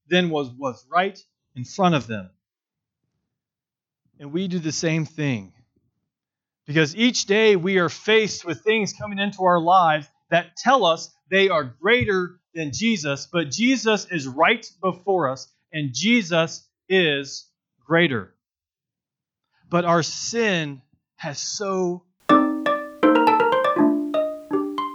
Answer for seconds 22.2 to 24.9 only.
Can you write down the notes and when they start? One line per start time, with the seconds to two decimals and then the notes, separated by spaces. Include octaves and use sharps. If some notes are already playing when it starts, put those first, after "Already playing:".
22.29 C4 D#4 A4 D5 D6
22.66 D5 D6
23.03 A#3 D#4 A4 C5 C6
23.15 A#4 A#5
23.27 A4 A5
23.40 A#4 A#5
23.52 C5 C6
23.64 D5 D6
23.76 A3 D4 F4
24.14 D#5 D#6
24.51 D4 G4
24.78 C6